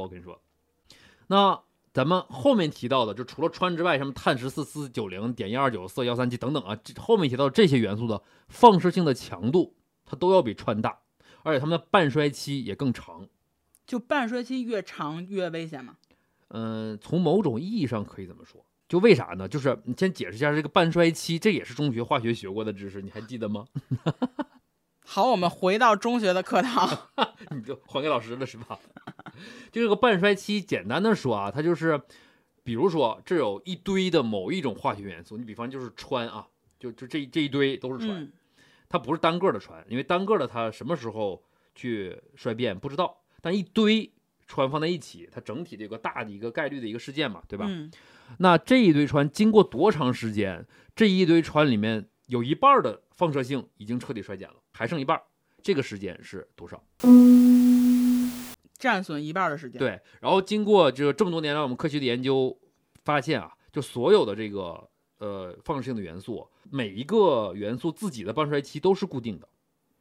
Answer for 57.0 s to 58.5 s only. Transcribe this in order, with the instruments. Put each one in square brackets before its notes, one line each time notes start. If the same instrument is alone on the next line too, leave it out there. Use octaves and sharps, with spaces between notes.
[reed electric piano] B3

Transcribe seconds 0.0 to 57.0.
我跟你说，那咱们后面提到的，就除了氚之外，什么碳十四、四九零、点一二九、四幺三七等等啊，这后面提到这些元素的放射性的强度，它都要比氚大，而且它们的半衰期也更长。就半衰期越长越危险吗？嗯，从某种意义上可以这么说。就为啥呢？就是你先解释一下这个半衰期，这也是中学化学学过的知识，你还记得吗？好，我们回到中学的课堂，你就还给老师了是吧？就这个半衰期，简单的说啊，它就是，比如说这有一堆的某一种化学元素，你比方就是氚啊，就就这这一堆都是氚，它不是单个的氚，因为单个的它什么时候去衰变不知道，但一堆氚放在一起，它整体的一个大的一个概率的一个事件嘛，对吧？那这一堆氚经过多长时间？这一堆氚里面有一半的放射性已经彻底衰减了，还剩一半，这个时间是多少？